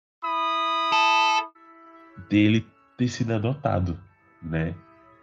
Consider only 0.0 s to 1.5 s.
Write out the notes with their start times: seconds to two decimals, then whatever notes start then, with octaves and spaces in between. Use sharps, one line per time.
0.23 E4 B5 D#6
0.92 A4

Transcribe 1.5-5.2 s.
dele ter sido adotado né?